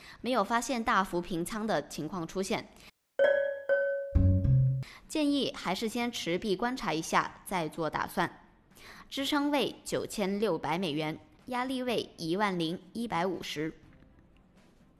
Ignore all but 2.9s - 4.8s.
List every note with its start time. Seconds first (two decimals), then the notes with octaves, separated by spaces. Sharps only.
3.19 C#5
3.24 D5
3.69 C#5
4.15 F#2
4.44 C3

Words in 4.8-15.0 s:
建议还是先持币观察一下，再做打算。支撑位九千六百美元，压力位一万零一百五十。